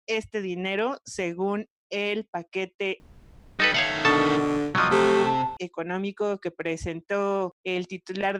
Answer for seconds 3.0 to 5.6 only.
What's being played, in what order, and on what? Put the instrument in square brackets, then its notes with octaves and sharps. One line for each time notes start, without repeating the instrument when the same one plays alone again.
[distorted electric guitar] G3 [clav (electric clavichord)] D#4 A4 B4
[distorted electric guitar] D#3 A3 [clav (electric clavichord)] C#5 F5 F#5
[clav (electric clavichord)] B2 A4 A5 [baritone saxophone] D3
[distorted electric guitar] C2 D#5 [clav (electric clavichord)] F3 F#3
[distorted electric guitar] C3 [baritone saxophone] A3 [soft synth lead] G4
[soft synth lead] A5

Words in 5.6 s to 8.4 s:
económico que presentó el titular